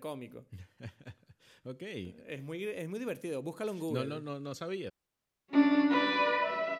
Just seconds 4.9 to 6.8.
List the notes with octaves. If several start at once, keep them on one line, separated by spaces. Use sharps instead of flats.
C#4 D4
B4 D5
E5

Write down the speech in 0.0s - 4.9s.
cómico. Ok. Es muy, es muy divertido. Búscalo en Google. No, no, no, no sabía.